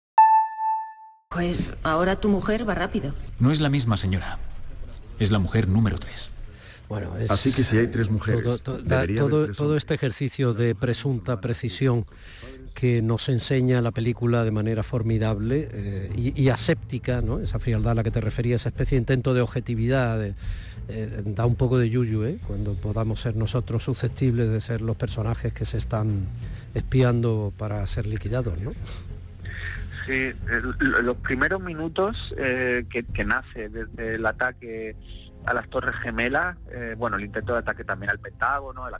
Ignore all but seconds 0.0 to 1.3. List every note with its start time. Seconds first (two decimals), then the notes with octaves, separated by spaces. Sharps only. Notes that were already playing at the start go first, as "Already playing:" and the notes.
0.18 A5